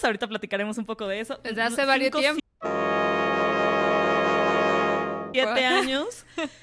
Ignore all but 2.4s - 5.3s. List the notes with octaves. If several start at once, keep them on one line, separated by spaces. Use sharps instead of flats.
F#2 E3 G#3 F4 C#5 D#5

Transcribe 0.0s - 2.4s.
Ahorita platicaremos un poco de eso. Desde hace varios Cinco, tiempo.